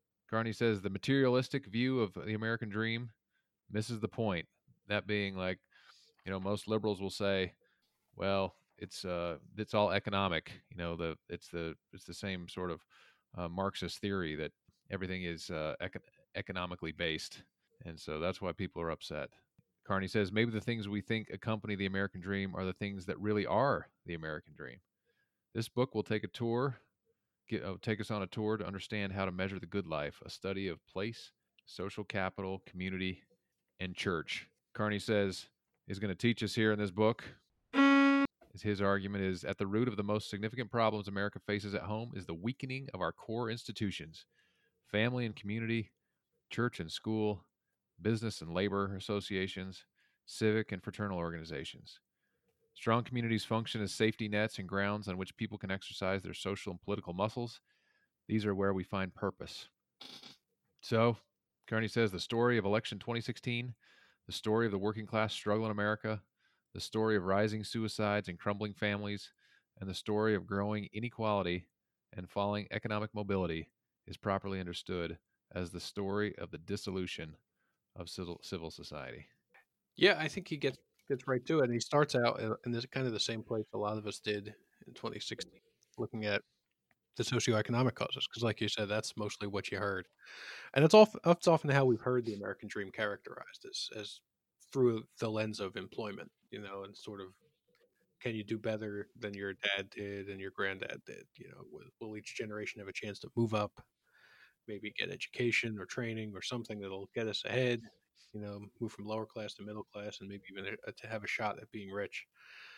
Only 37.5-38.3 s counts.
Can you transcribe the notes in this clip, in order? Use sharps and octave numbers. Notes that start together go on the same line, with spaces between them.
C#4